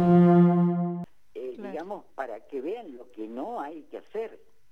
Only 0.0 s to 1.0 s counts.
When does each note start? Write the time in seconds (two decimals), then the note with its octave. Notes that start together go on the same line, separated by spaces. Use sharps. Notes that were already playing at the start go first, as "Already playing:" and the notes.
Already playing: F3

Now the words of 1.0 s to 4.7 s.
eh, digamos, para que vean lo que no hay que hacer.